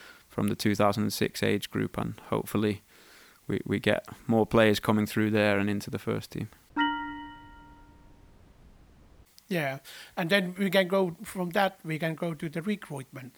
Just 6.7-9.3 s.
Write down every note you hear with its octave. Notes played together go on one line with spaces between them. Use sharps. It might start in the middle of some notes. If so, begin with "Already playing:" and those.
D4 A#5 F6 A#6 B6 F#7